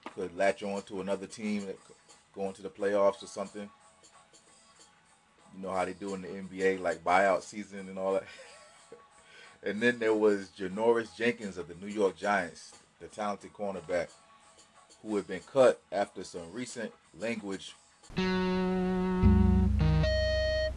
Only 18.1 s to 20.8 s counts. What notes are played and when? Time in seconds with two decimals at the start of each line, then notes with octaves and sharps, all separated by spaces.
18.18 F#3
19.22 C2 F#2 G#3
19.80 D#3
20.03 D#5